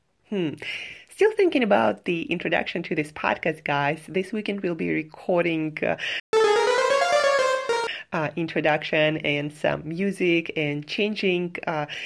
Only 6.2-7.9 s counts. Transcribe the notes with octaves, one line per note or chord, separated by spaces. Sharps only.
A4
G#4
A#4
B4
C5
C#5
F5
D5
C#5
C5
A#4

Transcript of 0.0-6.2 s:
Hmm. Still thinking about the introduction to this podcast, guys. This weekend we'll be recording uh,